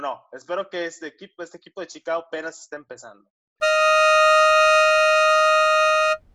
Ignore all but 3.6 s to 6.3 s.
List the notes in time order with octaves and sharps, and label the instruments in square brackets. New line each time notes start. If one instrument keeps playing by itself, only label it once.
[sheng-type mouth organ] D#5 D#6 F6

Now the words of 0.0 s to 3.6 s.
no, espero que este equipo, este equipo de Chicago apenas esté empezando.